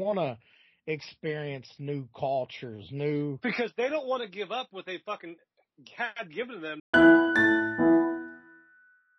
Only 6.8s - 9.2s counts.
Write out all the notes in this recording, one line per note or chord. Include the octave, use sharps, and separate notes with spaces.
E3 B3 E4 F#6
A2 A6
E3 B3 E4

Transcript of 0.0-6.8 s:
want to experience new cultures, new because they don't want to give up what they fucking had given them